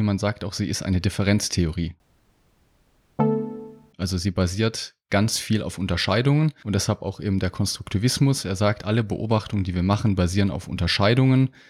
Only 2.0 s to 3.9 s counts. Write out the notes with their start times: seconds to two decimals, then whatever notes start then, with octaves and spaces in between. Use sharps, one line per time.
3.19 D3 A3 B3 A4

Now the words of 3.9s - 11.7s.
Also sie basiert ganz viel auf Unterscheidungen und deshalb auch eben der Konstruktivismus. Er sagt, alle Beobachtungen, die wir machen, basieren auf Unterscheidungen,